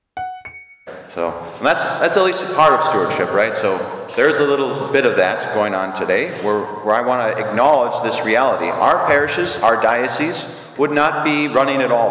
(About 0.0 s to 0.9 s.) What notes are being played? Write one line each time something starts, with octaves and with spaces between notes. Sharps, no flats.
F#5
C#7